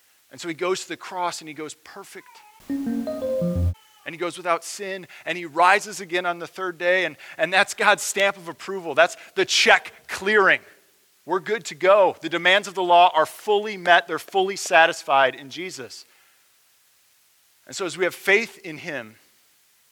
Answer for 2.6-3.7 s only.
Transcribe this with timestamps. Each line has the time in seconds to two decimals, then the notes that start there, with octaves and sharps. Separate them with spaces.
2.70 C#4
2.87 A#3
3.07 D#5
3.22 C5
3.41 F3
3.56 F2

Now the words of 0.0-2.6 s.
And so he goes to the cross and he goes perfect